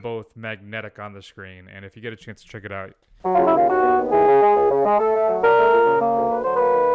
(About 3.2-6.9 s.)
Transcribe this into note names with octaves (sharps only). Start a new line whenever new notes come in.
F#3
F4
C#3
E4
D#2 F4
D#2 F#4
B3
D#2
E3 G#4
C#3
G#3
C#2
C#3
G#3
A3 A4
A3
F#3
D4 A#4
A3
A#2
C#3
A#3
D2
D2 B4
F#3 C5
A#3 B4
D#3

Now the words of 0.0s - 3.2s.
both magnetic on the screen, and if you get a chance to check it out,